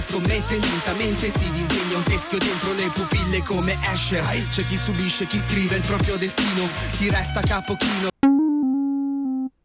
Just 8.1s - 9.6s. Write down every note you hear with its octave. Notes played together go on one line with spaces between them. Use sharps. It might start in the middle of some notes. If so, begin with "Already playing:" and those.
C#4
D#4
D4
C4
C#4
C4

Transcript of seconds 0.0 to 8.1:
scommette Lentamente si disegna un teschio dentro le pupille come Escher C'è chi subisce, chi scrive il proprio destino Chi resta capo chino,